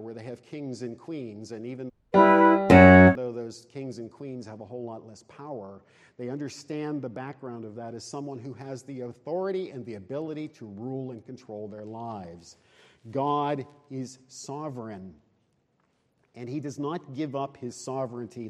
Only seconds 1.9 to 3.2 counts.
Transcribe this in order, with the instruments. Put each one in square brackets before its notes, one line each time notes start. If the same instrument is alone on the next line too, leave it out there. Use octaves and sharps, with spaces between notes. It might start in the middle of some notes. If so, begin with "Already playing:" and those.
[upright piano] G3 [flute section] E4 B4
[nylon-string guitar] F#2 F#3 [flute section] C#5 F#5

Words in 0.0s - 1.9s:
where they have kings and queens, and even